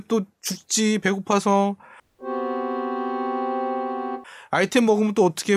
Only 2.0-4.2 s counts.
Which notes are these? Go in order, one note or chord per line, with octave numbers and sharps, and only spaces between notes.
B3 C4 F#4 G4 C5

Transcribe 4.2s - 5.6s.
아이템 먹으면 또 어떻게